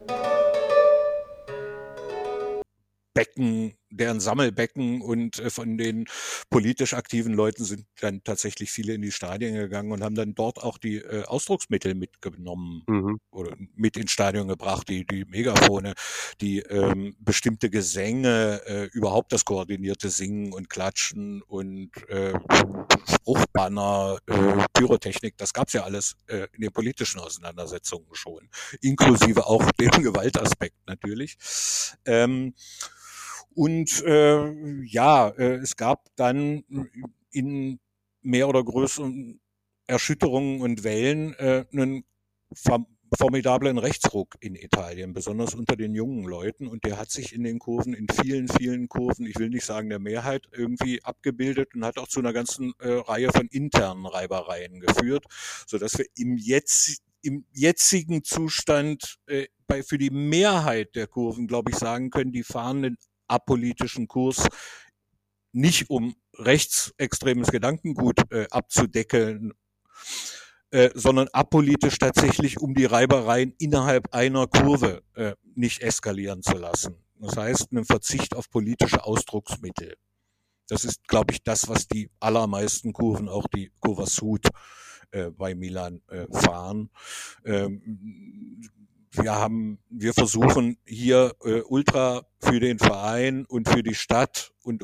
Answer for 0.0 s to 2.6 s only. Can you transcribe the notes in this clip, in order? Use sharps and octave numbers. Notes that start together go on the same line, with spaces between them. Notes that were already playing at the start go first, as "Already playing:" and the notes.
Already playing: A2 G#3
B3
C#4
B3 D4
A4 C#5
B4 D5
C#3 G#3
B4
F#4 A4
B3
B3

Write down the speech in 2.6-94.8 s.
Becken, deren Sammelbecken und äh, von den politisch aktiven Leuten sind dann tatsächlich viele in die Stadien gegangen und haben dann dort auch die äh, Ausdrucksmittel mitgenommen mhm. oder mit ins Stadion gebracht, die, die Megafone, die ähm, bestimmte Gesänge, äh, überhaupt das koordinierte Singen und Klatschen und äh, Spruchbanner, äh, Pyrotechnik, das gab's ja alles äh, in den politischen Auseinandersetzungen schon, inklusive auch dem Gewaltaspekt natürlich. Ähm, und äh, ja, äh, es gab dann in mehr oder größeren Erschütterungen und Wellen äh, einen formidablen Rechtsruck in Italien, besonders unter den jungen Leuten. Und der hat sich in den Kurven, in vielen, vielen Kurven, ich will nicht sagen der Mehrheit, irgendwie abgebildet und hat auch zu einer ganzen äh, Reihe von internen Reibereien geführt, so dass wir im jetzt im jetzigen Zustand äh, bei, für die Mehrheit der Kurven, glaube ich, sagen können, die fahren einen apolitischen Kurs nicht um rechtsextremes Gedankengut äh, abzudeckeln, äh, sondern apolitisch tatsächlich um die Reibereien innerhalb einer Kurve äh, nicht eskalieren zu lassen. Das heißt, einen Verzicht auf politische Ausdrucksmittel. Das ist, glaube ich, das, was die allermeisten Kurven, auch die Kurva Sud äh, bei Milan äh, fahren. Ähm, wir haben, wir versuchen hier äh, ultra für den Verein und für die Stadt und